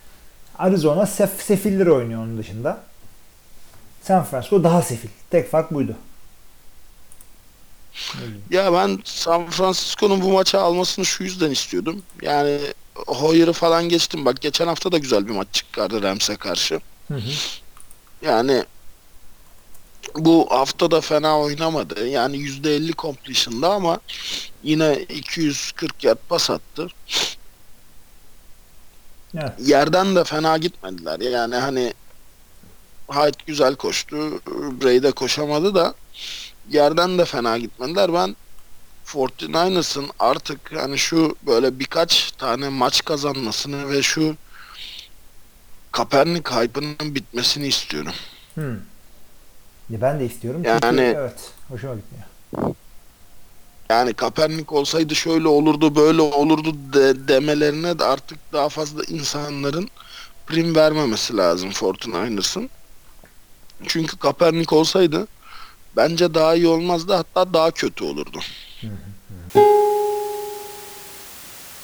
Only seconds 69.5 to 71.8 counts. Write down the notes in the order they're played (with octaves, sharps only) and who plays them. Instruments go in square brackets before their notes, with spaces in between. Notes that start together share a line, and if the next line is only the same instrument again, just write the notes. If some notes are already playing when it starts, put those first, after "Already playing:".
[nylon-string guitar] G4 G#4